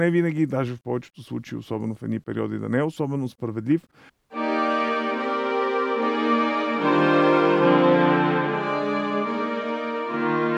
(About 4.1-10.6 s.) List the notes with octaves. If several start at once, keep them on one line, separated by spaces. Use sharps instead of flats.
A#3 D#4 G4 D5
C4 G4 A#4 D5
A#3 D#4 G#4 D5
D#3 G3 D4 F4 C5
D3 F3 C4
G#3 D4 G#4 D5
A#3 D#4 A#4 D5
D#3 A#3 F4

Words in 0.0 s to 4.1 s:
не винаги, даже в повечето случаи, особено в едни периоди, да не е особено справедлив,